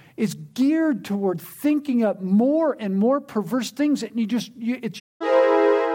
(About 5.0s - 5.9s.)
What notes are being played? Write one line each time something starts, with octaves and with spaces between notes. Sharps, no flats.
E4 G#4 A#4 C5